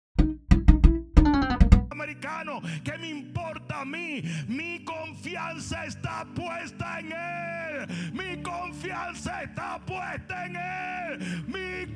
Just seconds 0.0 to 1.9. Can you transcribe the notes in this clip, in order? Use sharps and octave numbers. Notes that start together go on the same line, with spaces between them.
D#4
E4
D#4
E4
D#4
D4
C#4
C4
B3
A#3
B3